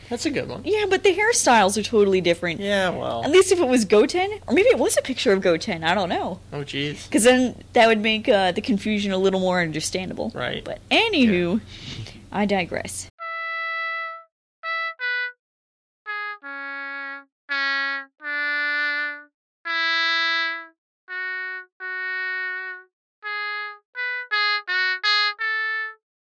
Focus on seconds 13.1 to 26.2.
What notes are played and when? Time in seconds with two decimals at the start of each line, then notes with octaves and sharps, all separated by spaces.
13.21 E5
14.64 E5
15.00 B4
16.07 G#4
16.44 C#4
17.50 C#4
18.22 D4
19.67 E4
21.09 F#4
21.81 F#4
23.25 G#4
23.97 B4
24.32 G#4
24.68 F#4
25.04 G#4
25.40 A4